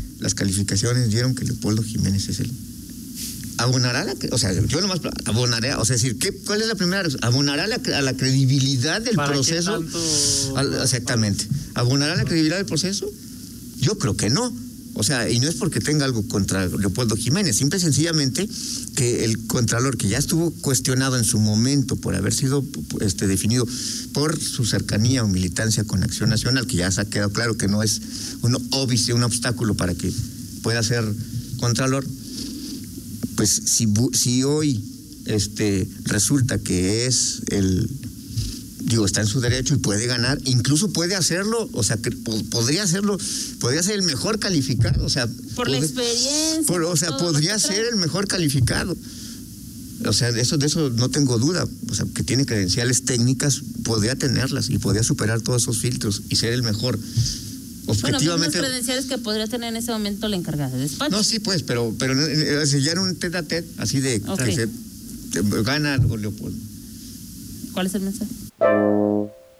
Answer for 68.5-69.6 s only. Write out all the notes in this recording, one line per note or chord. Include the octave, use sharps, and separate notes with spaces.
G#2 C5 D5 E5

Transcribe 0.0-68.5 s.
las calificaciones dieron que Leopoldo Jiménez es el abonará la, o sea, yo nomás abonaré, o sea, decir, ¿qué, ¿cuál es la primera? ¿Abonará la, a la credibilidad del ¿Para qué proceso? tanto- Al- exactamente. ¿Abonará la credibilidad del proceso? Yo creo que no. O sea, y no es porque tenga algo contra Leopoldo Jiménez, simple y sencillamente que el contralor que ya estuvo cuestionado en su momento por haber sido este, definido por su cercanía o militancia con Acción Nacional, que ya se ha quedado claro que no es un óbice, un obstáculo para que pueda ser contralor, pues si, si hoy este, resulta que es el, digo, está en su derecho y puede ganar, incluso puede hacerlo, o sea, que po- podría hacerlo, podría ser el mejor calificado, o sea, Por la experiencia, por- o sea, podría ser el mejor calificado. O sea, de eso, de eso no tengo duda. O sea, que tiene credenciales técnicas, podría tenerlas y podría superar todos esos filtros y ser el mejor. Bueno, mismas Objetivamente. credenciales que podría tener en ese momento la encargada de despacho. No, sí, pues, pero, pero eh, si ya era un tete a tete, así de Ok. que se- te- gana Leopoldo. ¿Cuál es el mensaje?